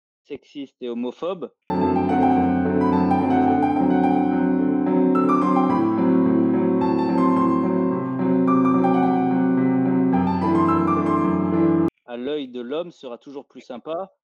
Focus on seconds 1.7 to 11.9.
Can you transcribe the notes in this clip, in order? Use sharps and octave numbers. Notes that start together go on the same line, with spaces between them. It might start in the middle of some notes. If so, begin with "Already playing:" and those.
Already playing: F#2 D3 F#3 A3 C4 G5 A5
F#2 A5
G5
D3 F#3 A3 C4 F#5
G5
F#2
D3 F#3 A3 C4
B5
F#2 A5
G5
D3 F#3 A3 C4
F#5
D3 G5
G5
F#3 C4 G5
F#5
D3 G5
F#3 C4
D3
F#3 C4
D3 E6
D6
F#3 C4 C6
G5
A2 B5
F#3 C4
A2
F#3 C4
A2 A5
A5
F#3 C4
C6
A2 C6
F#3 C4
C3
F#3 C4
C3 D6
D6
F#3 C4
G5
F#5
C3 G5
F#3 C4
C3
F#3 C4
F#2 G5
A5
E3 A3 D4 B5
C6
F#2 E6
D6
E3 A3 D4
C6
F#2
E3 A3 D4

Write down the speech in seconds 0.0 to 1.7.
sexiste et homophobe,